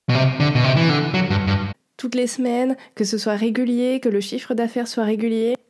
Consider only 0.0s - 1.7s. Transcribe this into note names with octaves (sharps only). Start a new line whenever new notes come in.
B2
C3
D3
B2
C3
E3
D3
F#3
G2
G2